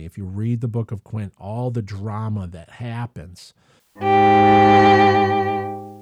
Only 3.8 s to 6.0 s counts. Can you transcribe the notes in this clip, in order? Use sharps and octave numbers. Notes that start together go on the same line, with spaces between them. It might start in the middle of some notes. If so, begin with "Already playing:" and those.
G#2 G4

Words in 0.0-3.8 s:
If you read the book of Quint, all the drama that happens,